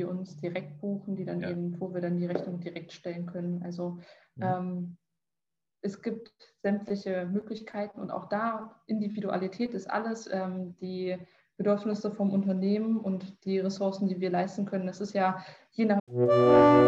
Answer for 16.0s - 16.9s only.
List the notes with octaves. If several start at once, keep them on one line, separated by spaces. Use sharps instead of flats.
B2
B2 D5
D4
B2